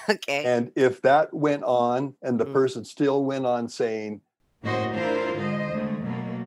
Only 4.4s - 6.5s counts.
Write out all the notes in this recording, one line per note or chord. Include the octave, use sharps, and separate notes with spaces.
A2 C#3 A#3 F#4 C5 D#5
D4 E4 F4 A#4 C5
G#2 D3 G#3 C5 D#5
E2 D3 G#3 A3
B2 F#3 A3 A#3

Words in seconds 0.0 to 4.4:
okay. And if that went on and the Mm. person still went on saying,